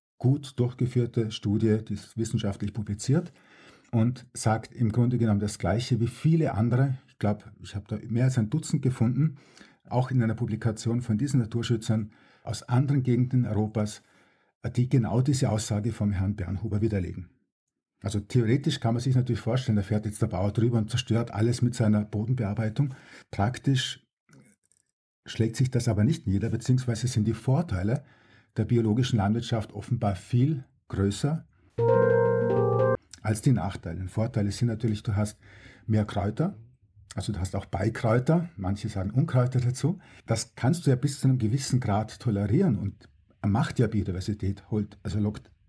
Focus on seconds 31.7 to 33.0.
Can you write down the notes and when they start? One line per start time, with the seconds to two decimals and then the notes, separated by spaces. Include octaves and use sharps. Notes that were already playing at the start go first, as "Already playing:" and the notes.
31.78 A#2 A#4
31.88 C5
31.94 F#3 B4
32.02 A4
32.10 A#2 A#4
32.25 F#3 A4
32.41 A#3
32.50 G4
32.56 A#2 G#4
32.73 A#2
32.79 C5